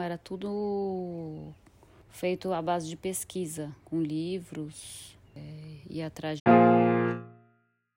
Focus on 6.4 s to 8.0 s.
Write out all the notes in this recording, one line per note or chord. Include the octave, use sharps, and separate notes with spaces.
A#2 F3 A#3 F4 G#4